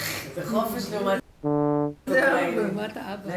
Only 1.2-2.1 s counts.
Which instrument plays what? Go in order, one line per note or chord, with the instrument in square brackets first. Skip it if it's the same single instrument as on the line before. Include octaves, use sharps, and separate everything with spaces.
[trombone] D3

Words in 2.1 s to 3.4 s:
אוקראינים. לעומת האבא.